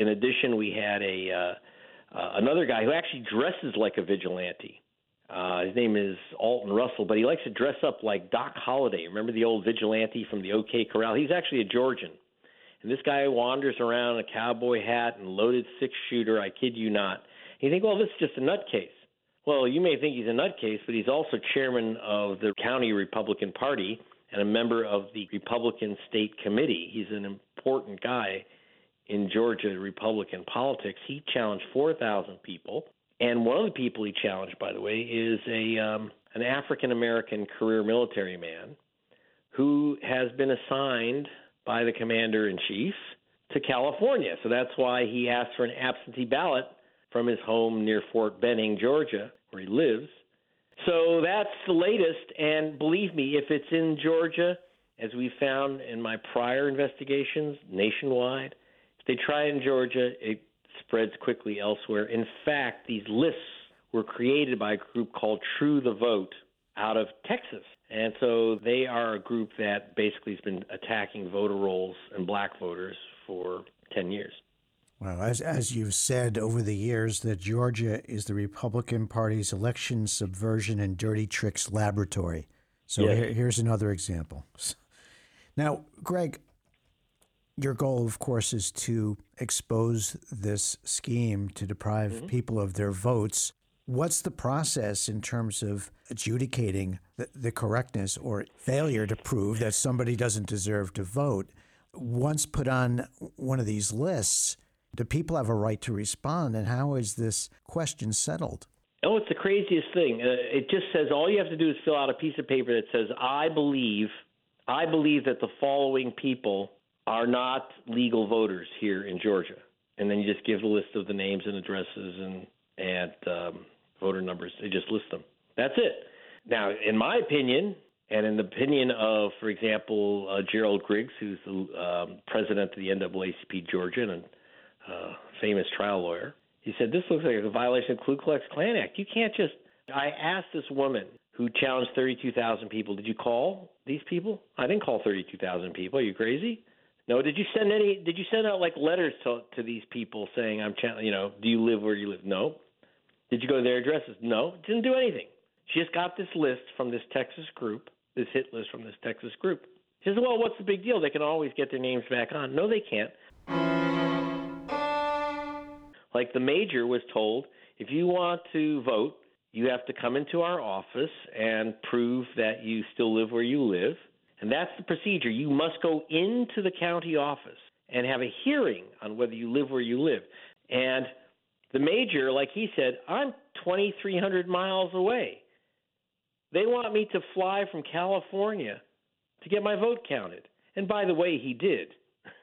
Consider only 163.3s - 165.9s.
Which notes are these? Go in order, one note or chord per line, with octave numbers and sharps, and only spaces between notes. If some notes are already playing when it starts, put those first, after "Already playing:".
E3 F3 C#4 E4
D4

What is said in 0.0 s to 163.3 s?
In addition, we had a uh, uh, another guy who actually dresses like a vigilante. Uh, his name is Alton Russell, but he likes to dress up like Doc Holliday. Remember the old vigilante from the OK Corral? He's actually a Georgian. And this guy wanders around in a cowboy hat and loaded six shooter. I kid you not. And you think, well, this is just a nutcase. Well, you may think he's a nutcase, but he's also chairman of the county Republican Party and a member of the Republican State Committee. He's an important guy in Georgia Republican politics. He challenged 4,000 people, and one of the people he challenged, by the way, is a um, an African American career military man who has been assigned by the commander in chief to California. So that's why he asked for an absentee ballot from his home near Fort Benning, Georgia, where he lives. So that's the latest. And believe me, if it's in Georgia, as we found in my prior investigations nationwide, they try in Georgia, it spreads quickly elsewhere. In fact, these lists were created by a group called True the Vote out of Texas. And so they are a group that basically has been attacking voter rolls and black voters for 10 years. Well, as, as you've said over the years, that Georgia is the Republican Party's election subversion and dirty tricks laboratory. So yes. here, here's another example. Now, Greg, your goal, of course, is to expose this scheme to deprive mm-hmm. people of their votes. What's the process in terms of adjudicating the, the, correctness or failure to prove that somebody doesn't deserve to vote? Once put on one of these lists, do people have a right to respond? And how is this question settled? Oh, it's the craziest thing. Uh, it just says all you have to do is fill out a piece of paper that says, I believe, I believe that the following people are not legal voters here in Georgia. And then you just give the list of the names and addresses and and um, voter numbers. They just list them. That's it. Now, in my opinion, and in the opinion of, for example, uh, Gerald Griggs, who's the um, president of the NAACP Georgia and a uh, famous trial lawyer, he said this looks like a violation of Ku Klux Klan Act. You can't just. I asked this woman who challenged 32,000 people, "Did you call these people?" I didn't call 32,000 people. Are you crazy? No. Did you send any? Did you send out like letters to to these people saying I'm, you know, do you live where you live? No. Did you go to their addresses? No. Didn't do anything. She just got this list from this Texas group, this hit list from this Texas group. She says, well, what's the big deal? They can always get their names back on. No, they can't.